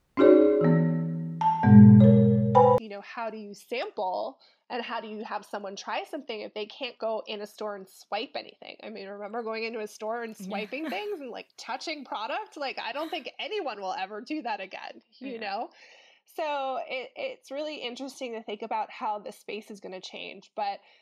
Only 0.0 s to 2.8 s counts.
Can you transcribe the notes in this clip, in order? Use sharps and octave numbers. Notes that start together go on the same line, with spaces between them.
C#4 D#4 F#4 G#4 C#5 D5
E3 B3
A5
G#2 B2 G#3 B3
A#4 C#5
B4 C5 G5 G#5 B5